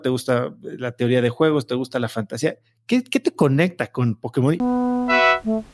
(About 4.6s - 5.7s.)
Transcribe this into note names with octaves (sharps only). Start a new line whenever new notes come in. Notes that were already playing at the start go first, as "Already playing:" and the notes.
Already playing: B3
F#4 B4 E5
A3